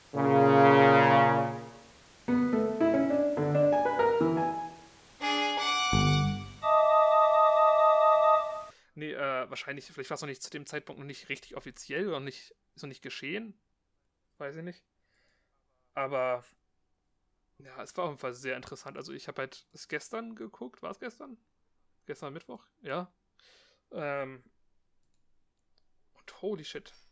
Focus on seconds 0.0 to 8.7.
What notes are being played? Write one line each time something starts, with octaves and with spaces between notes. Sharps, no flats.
A#2 C#3
B3
A3
E4
C#4
D4
D3
D4
G#5
B4
A#4
E3
G#5
D4 G#4
F#5 D6
G1
D#5 E5 A5 D6 D#6